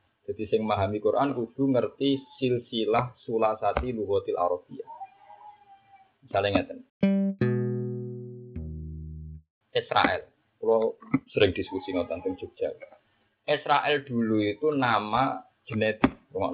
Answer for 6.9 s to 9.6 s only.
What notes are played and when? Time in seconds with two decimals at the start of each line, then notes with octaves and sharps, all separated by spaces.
7.03 G3
7.41 B2 G#3
8.56 D#2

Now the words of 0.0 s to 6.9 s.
Jadi sing memahami Quran kudu ngerti silsilah sulasati lugatil Arabiyah. Misalnya ngeten,